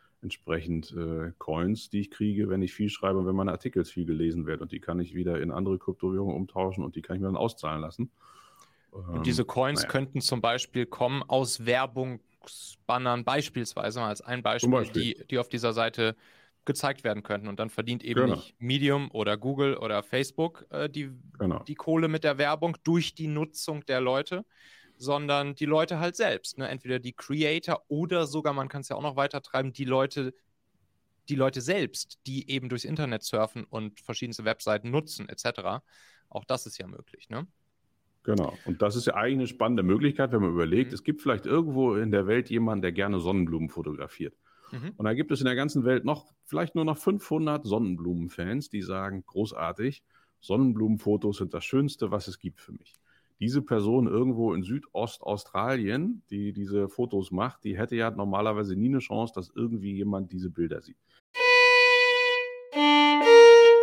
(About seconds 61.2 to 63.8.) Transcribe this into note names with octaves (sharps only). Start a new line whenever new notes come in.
B4
D4
A#4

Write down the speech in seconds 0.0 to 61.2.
entsprechend äh, Coins, die ich kriege, wenn ich viel schreibe und wenn meine Artikel viel gelesen werden. Und die kann ich wieder in andere Kryptowährungen umtauschen und die kann ich mir dann auszahlen lassen. Und diese ähm, Coins naja. könnten zum Beispiel kommen aus Werbungsbannern, beispielsweise mal als ein Beispiel, Beispiel, Die, die auf dieser Seite gezeigt werden könnten. Und dann verdient eben genau. nicht Medium oder Google oder Facebook äh, die, genau. die Kohle mit der Werbung durch die Nutzung der Leute, sondern die Leute halt selbst. Ne? Entweder die Creator oder sogar, man kann es ja auch noch weiter treiben, die Leute, die Leute selbst, die eben durchs Internet surfen und verschiedenste Webseiten nutzen, etc. Auch das ist ja möglich, ne? Genau. Und das ist ja eigentlich eine spannende Möglichkeit, wenn man überlegt, mhm. es gibt vielleicht irgendwo in der Welt jemanden, der gerne Sonnenblumen fotografiert. Mhm. Und da gibt es in der ganzen Welt noch, vielleicht nur noch 500 Sonnenblumenfans, die sagen, großartig, Sonnenblumenfotos sind das Schönste, was es gibt für mich. Diese Person irgendwo in Südostaustralien, die diese Fotos macht, die hätte ja normalerweise nie eine Chance, dass irgendwie jemand diese Bilder sieht.